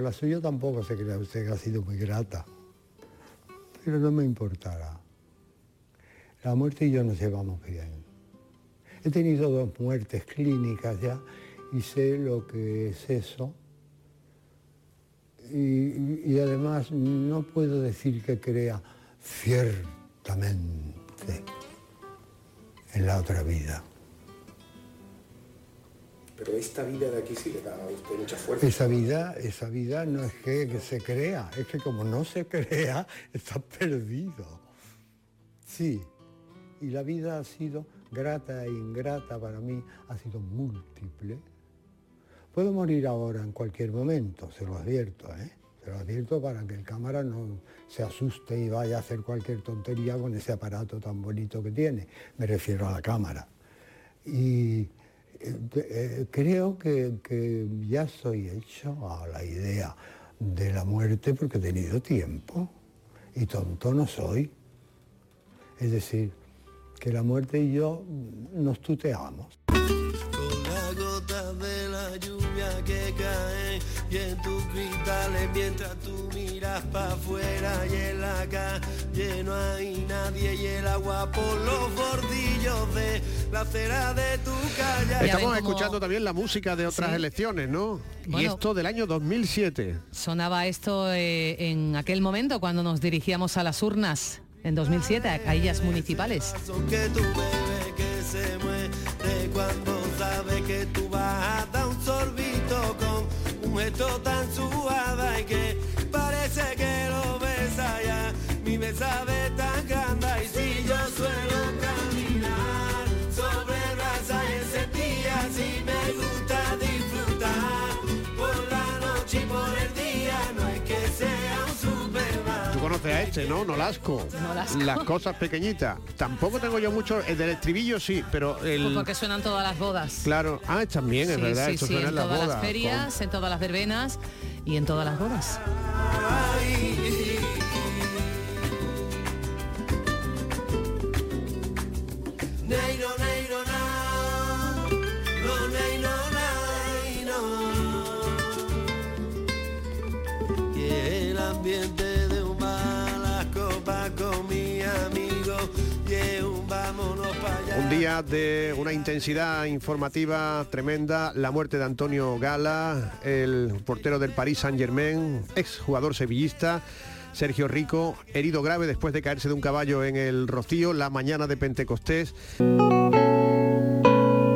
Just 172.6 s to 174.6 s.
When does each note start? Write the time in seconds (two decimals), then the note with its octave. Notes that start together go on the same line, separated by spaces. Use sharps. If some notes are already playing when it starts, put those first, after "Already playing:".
Already playing: B2 F#3 B3
172.79 G#4
172.91 F#4
173.13 B2 A3 C#4 A4
174.05 B2 A3 C#4 B4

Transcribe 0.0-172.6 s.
la suya tampoco se crea usted que ha sido muy grata pero no me importará. La muerte y yo nos llevamos bien. He tenido dos muertes clínicas ya y sé lo que es eso. Y, y además no puedo decir que crea ciertamente en la otra vida. Pero esta vida de aquí sí le da a usted mucha fuerza. Esa vida, esa vida no es que, que, se crea, es que como no se crea, está perdido. Sí, y la vida ha sido grata e ingrata para mí, ha sido múltiple. Puedo morir ahora en cualquier momento, se lo advierto, ¿eh? Se lo advierto para que el cámara no se asuste y vaya a hacer cualquier tontería con ese aparato tan bonito que tiene. Me refiero a la cámara. Y eh, creo que, que, ya soy hecho a la idea de la muerte porque he tenido tiempo y tonto no soy. Es decir, que la muerte y yo nos tuteamos. Con la gota de la lluvia que cae y en tus cristales mientras tú miras para afuera y en la calle no hay nadie y el agua por los bordillos de la acera de tu calle. Estamos escuchando también la música de otras ¿Sí? elecciones, ¿no? Bueno, y esto del año 2007. Sonaba esto eh, en aquel momento cuando nos dirigíamos a las urnas en 2007, a caillas municipales. Que tú bebes, que se muere cuando sorbito con un gesto tan suave y que parece que lo besa ya. Mi besa de tan conoce a este, ¿no? Nolasco. Nolasco. Las cosas pequeñitas. Tampoco tengo yo mucho, el del estribillo sí, pero el... Pues porque suenan todas las bodas. Claro, ah, también, es Sí, verdad, sí, esto sí, suena en en las todas bodas. las ferias, en todas las verbenas y en todas las bodas. Un día de una intensidad informativa tremenda, la muerte de Antonio Gala, el portero del Paris Saint Germain, ex jugador sevillista. Sergio Rico, herido grave después de caerse de un caballo en el Rocío la mañana de Pentecostés